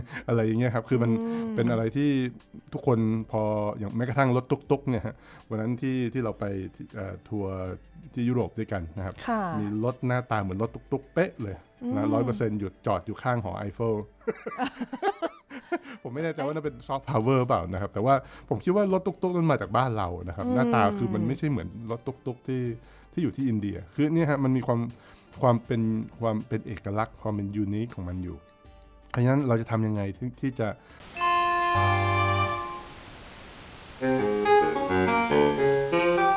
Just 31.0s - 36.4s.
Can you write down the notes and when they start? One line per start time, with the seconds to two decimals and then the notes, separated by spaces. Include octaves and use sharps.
31.17 F4 C6 E7
31.75 G2 D5 G#5
34.02 C3
34.19 G#2
34.45 G#4
34.61 D#2
34.75 C#4
34.88 F#2
35.07 A#3
35.30 D2
35.57 C#3
35.92 F3
36.17 G4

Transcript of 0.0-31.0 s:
อะไรอย่างเงี้ยครับคือมันเป็นอะไรที่ทุกคนพออย่างแม้กระทั่งรถตุ๊กๆเนี่ยวันนั้นที่ที่เราไปทัวร์ที่ยุโรปด้วยกันนะครับมีรถหน้าตาเหมือนรถตุ๊กๆเป๊ะเลยนะร้อยเปอร์เซ็นต์หยุดจอดอยู่ข้างหอไอเฟล ผมไม่แน่ใจว่านั่นเป็น soft power เปล่านะครับ แต่ว่า ผมคิดว่ารถตุกๆนั้นมาจากบ้านเรานะครับ หน้าตาคือมันไม่ใช่เหมือนรถตุกๆที่ที่อยู่ที่อินเดีย คือเนี่ยฮะมันมีความความเป็นความเป็นเอกลักษณ์ความเป็นยูนิคของมันอยู่เพราะฉะนั้นเราจะทำยังไงที่ที่จะ